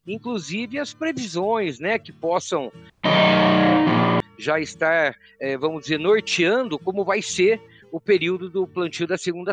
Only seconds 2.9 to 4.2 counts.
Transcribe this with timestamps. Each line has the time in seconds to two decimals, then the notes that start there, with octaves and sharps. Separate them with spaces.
3.05 F#2 D#3 D#4
3.87 A#2 F3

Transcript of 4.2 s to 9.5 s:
já estar, é, vamos dizer, norteando como vai ser o período do plantio da segunda